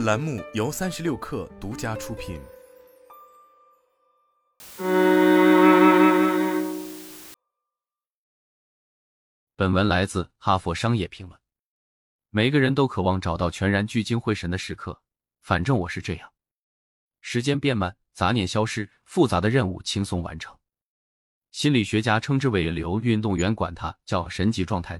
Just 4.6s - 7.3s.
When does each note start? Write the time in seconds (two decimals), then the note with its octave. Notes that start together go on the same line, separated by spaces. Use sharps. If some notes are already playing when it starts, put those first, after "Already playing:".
4.82 F#3 D#4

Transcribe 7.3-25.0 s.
本文来自《哈佛商业评论》。每个人都渴望找到全然聚精会神的时刻，反正我是这样。时间变慢，杂念消失，复杂的任务轻松完成。心理学家称之为流，运动员管它叫神级状态。